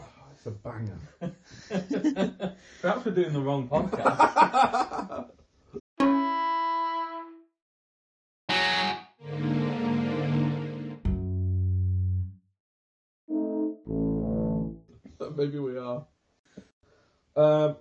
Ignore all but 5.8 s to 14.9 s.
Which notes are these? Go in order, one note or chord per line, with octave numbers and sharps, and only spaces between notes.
C#4 E4
F#3 F#4 G#4
G#2 D3 A#3
F#2
A3 C4 D#4
A1 A3
D3 E3 A3